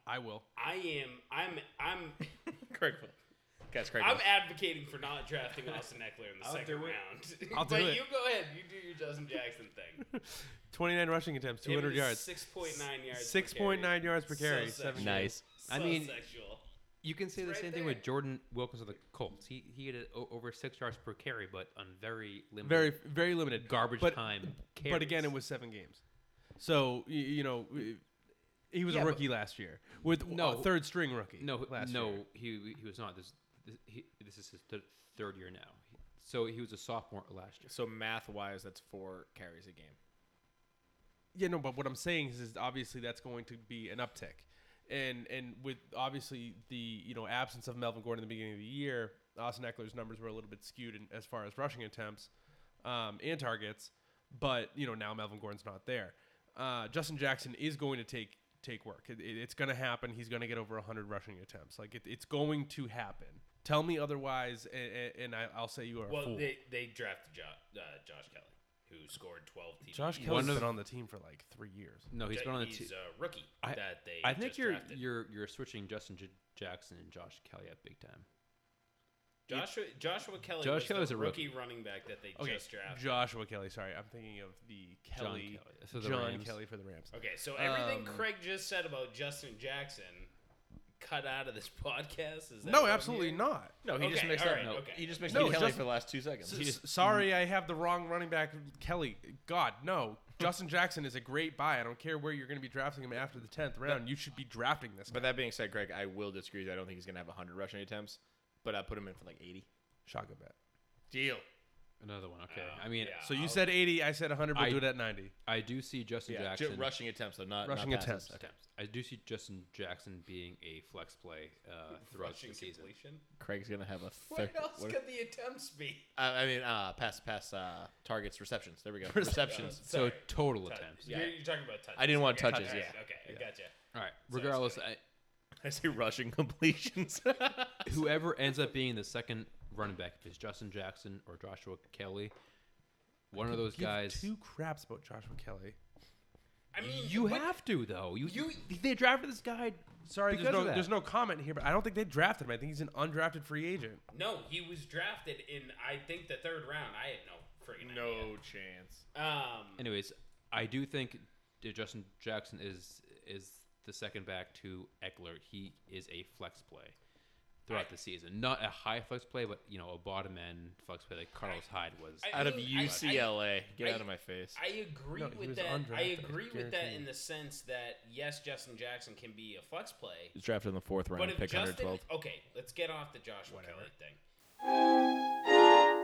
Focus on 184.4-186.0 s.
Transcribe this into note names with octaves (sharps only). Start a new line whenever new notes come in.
C4 E4 G4 G#5
D4 F4 G#4 A#5